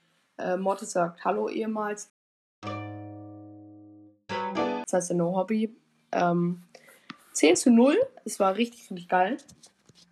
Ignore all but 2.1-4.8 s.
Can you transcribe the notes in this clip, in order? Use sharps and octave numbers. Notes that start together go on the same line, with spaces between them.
G#2 D5
F#3 G3 B4
B3 D4 E4 G#4 D5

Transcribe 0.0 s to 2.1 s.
äh, Mortis sagt Hallo ehemals.